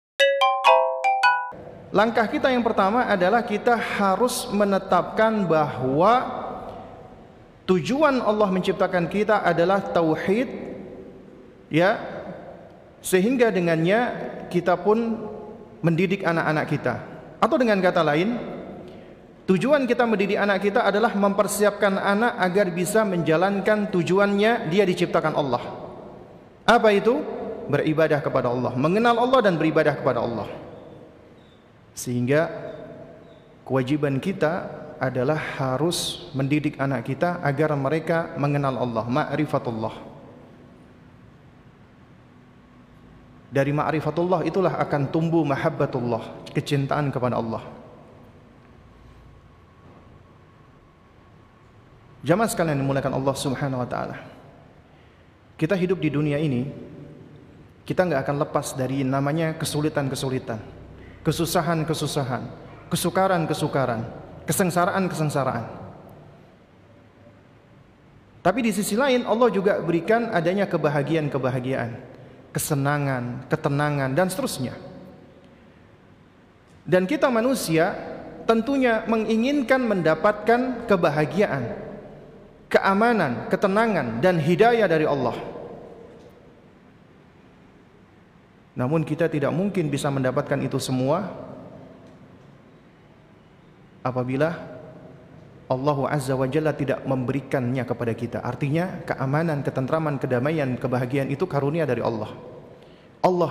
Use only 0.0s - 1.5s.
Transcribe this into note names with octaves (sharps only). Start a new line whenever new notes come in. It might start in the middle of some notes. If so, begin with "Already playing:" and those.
C#5 G#6 B6 E7 F#7
G5 C6
C5 E5 G#5 A#5 B5 C#6
G5
G#5 B5 F#6